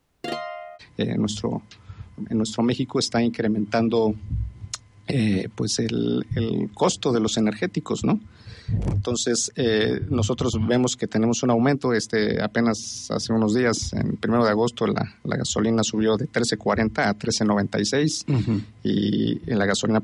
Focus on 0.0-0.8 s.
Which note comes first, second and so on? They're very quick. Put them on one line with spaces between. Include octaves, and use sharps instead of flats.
F5 D#5 C6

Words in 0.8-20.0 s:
eh, nuestro, en nuestro México está incrementando eh, pues el, el costo de los energéticos, ¿no? Entonces, eh, nosotros vemos que tenemos un aumento. Este, apenas hace unos días, en el primero de agosto, la, la gasolina subió de 13.40 a 13.96 y en la gasolina,